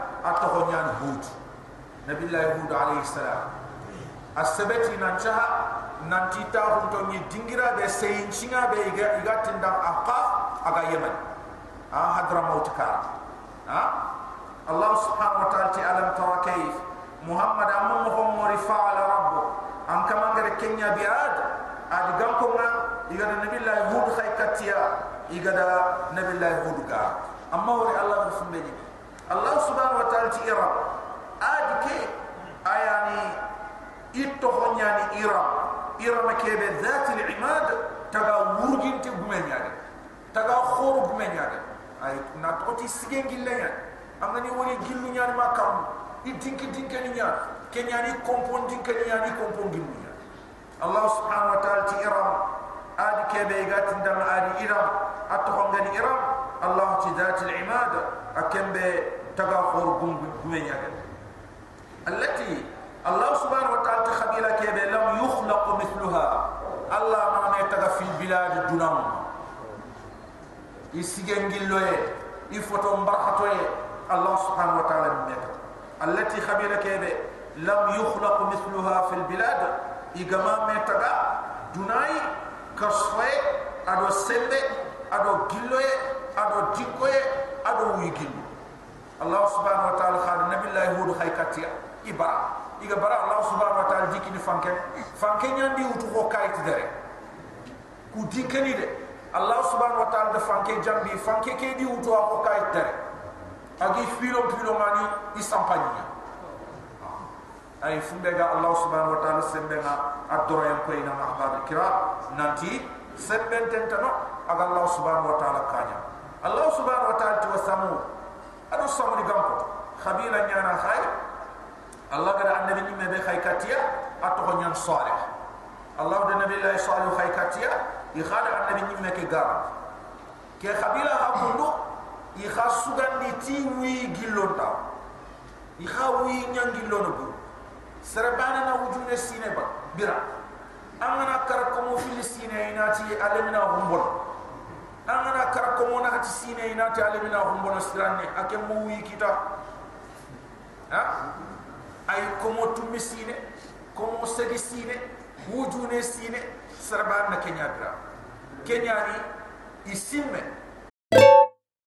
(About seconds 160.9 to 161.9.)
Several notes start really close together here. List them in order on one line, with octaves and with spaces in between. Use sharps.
E5 C5 A5 C#5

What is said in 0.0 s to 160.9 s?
at to honya hud nabillahi hud alayhi salam asabati nan chaha nan tita hunto ni dingira be seyin singa be iga iga tinda aqa aga yemen a allah wa ti an kama ngare kenya bi ad ad gam ko nga iga da nabillah hud khaykatiya iga da nabillah hud ga. Amma wori allah fumbe ni allah subhanahu wa ta'ala ti ira ad ke ayani itto honyani iram. Iram kebe dhati al-imad taga wurgin te gumenya taga khor gumenya ay na toti sigengi lenya amani woni gillu nyani makam idinki dinki ni nya kenyani kompon dinki ni nyani kompon gillu nya allah subhanahu wa ta'ala ti iram adi kebe gati ndam adi iram atto hongani iram allah ti dhati al-imad akembe taga khor gumenya التي الله سبحانه وتعالى خبيرا كيبه لم يخلق مثلها الله ما نتغى في البلاد الدنام يسيجن جلوه يفتو مبرحتوه الله سبحانه وتعالى نيتا التي خبير كيبه لم يخلق مثلها في البلاد. إجماع متغا دوناي كسوي أدو سمبي أدو جلوي أدو جيكوي أدو ويجيل الله سبحانه وتعالى خال نبي الله هود خيكاتيا إبا إذا برا الله سبحانه وتعالى جيكي فانكين فانكن يندي وتوكو كايت دري كوديكني الله سبحانه وتعالى فانكين جنبي فانكين كيدي وتوكو كايت دري agi filo filo mani lah isampanya ay ah. fumbega allah subhanahu wa ta'ala sembenga adoro yang ko ina mahbab kira nanti sembben tenta no aga allah subhanahu wa ta'ala kanya. Allah subhanahu wa ta'ala tuwa samu. Adu samu di gampo khabila nyana khay allah kada an nabi mebe khay katia atto ko nyan salih. Allah de nabi allah salih khay katia ikhala an nabi mebe ke gar ke khabila ha i kha sugandi ti wi gillon ta i kha wi nyangillon bu serbana na wujune sine ba bira amana kar ko mo sine ina ti alamina humbon amana kar ko mo na ti sine ina ti alamina humbon strane akem mo wi kita. Ha? Ay ko mo tumi sine ko mo segi sine wujune sine serbana kenya bira. Kenya ni isime